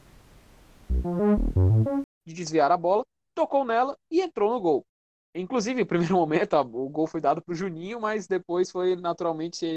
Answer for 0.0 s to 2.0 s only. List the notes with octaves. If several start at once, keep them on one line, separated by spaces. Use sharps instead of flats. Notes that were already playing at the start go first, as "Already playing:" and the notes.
B1
F3
G#3
D#1
F#2
A2
C#4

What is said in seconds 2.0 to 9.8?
de desviar a bola, tocou nela e entrou no gol. Inclusive, no primeiro momento, o gol foi dado para o Juninho, mas depois foi naturalmente